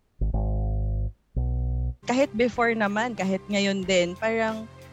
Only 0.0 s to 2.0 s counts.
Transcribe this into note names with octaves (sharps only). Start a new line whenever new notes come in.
G#1
G#1
B1